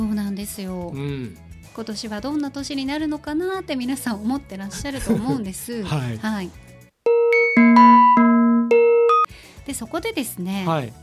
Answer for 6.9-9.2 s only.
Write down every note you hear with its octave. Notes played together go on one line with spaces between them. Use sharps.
A#4
C#7
A#3
B5
A#3
A#4
D#6